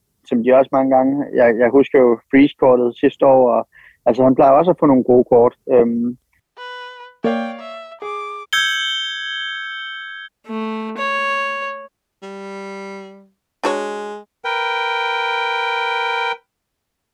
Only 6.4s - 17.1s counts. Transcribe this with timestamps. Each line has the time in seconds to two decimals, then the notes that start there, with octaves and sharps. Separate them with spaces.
6.58 B4
7.24 A#3 C#5 D5 F5 G5
7.60 E5
8.02 G#4 D6
8.53 E6 G6 G#6 C#7 G7
10.47 A3
10.98 C#5
12.22 G3
13.64 G#3 D4 F#4 C#5
14.45 A#4 B4 G5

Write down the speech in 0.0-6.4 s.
som de også mange gange, jeg, jeg husker jo freeze-kortet sidste år, og altså han plejer også at få nogle gode kort. Øhm,